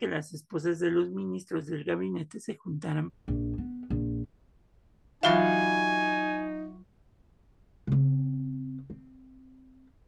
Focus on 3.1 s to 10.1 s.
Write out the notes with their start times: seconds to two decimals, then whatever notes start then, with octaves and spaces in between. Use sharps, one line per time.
3.28 A#1
3.58 B3
3.90 A#1
5.23 E3 F#3 D#4 F4 F#4 E5 F5 G#5
7.87 C#3 C4
8.90 C4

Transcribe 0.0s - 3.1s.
que las esposas de los ministros del gabinete se juntaran